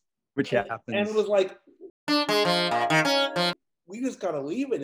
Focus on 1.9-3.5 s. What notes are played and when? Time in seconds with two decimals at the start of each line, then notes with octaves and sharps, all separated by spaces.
2.08 D4
2.29 G#3
2.45 F3
2.71 A#2
2.90 D#3
3.05 C#4
3.36 F3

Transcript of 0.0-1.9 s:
Which And- happens. And it was like,